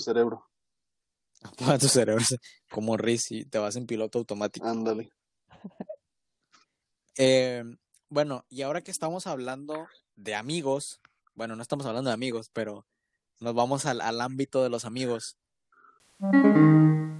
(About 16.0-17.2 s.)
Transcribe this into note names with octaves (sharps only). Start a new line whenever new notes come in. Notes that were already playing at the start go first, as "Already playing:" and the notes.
G3
C#4
G#3
D#3